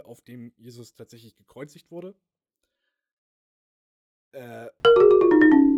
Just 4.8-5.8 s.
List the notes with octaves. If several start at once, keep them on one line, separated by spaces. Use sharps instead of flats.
A#4
F#4
G#4
F#4
F4
D#4
D#4
C#4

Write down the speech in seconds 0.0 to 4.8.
auf dem Jesus tatsächlich gekreuzigt wurde. Äh,